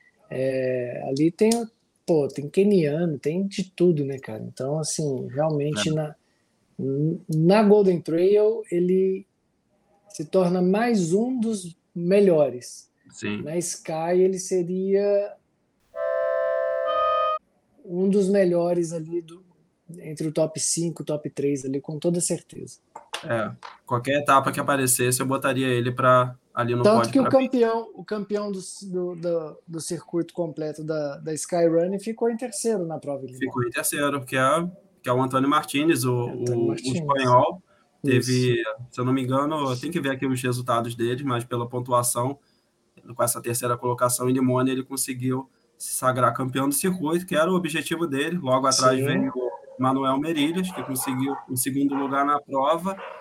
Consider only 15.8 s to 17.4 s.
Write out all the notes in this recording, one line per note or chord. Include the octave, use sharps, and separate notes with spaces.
C5 D5 E5
D#5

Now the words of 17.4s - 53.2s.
um dos melhores ali do, entre o top 5 e o top 3 ali, com toda certeza. É, qualquer etapa que aparecesse, eu botaria ele para ali no Tanto que o campeão, o campeão do, do, do, do, circuito completo da, da Skyrun ficou em terceiro na prova. Ficou em terceiro, que é, que é o Antônio Martinez, o, Antônio o, Martínez. o espanhol. Teve, Isso. se eu não me engano, tem que ver aqui os resultados dele, mas pela pontuação, com essa terceira colocação em Limone, ele conseguiu se sagrar campeão do circuito, que era o objetivo dele. Logo atrás Sim. veio o Manuel Merilhas, que conseguiu o segundo lugar na prova,